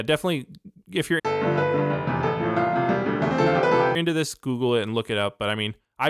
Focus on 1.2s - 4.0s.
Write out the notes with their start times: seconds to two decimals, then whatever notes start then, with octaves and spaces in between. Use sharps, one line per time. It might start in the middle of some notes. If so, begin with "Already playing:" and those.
1.25 G1 A4
1.41 G2 D3 F3
1.57 G1 B4
1.74 G2 D3
1.90 F1
2.07 E2 C3
2.23 A1 A4
2.40 A2 F3
2.56 C2 F4
2.73 C3 F3
2.89 E1 G3
3.06 D2 D3
3.22 E2 A3
3.31 C4
3.38 D3 F3 A4
3.46 F4
3.55 C2 G4
3.63 B4
3.71 C3 F3 A4
3.80 G4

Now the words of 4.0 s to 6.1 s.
into this, Google it and look it up. But I mean, I